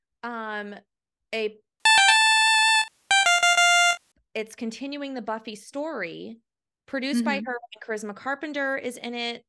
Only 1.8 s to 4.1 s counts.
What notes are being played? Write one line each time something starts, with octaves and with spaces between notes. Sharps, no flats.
A5
G5
A5
G5
F5
F5
F5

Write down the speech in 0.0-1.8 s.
Um a